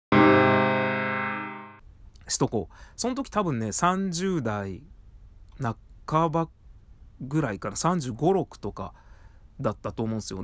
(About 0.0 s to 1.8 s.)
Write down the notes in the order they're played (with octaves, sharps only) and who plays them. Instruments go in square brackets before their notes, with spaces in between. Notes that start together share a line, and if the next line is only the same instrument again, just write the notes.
[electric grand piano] G#2 C3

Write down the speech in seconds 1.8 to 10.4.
しとこう。その時多分ね、30代 半ば ぐらいから35、6とか だったと思うんですよ。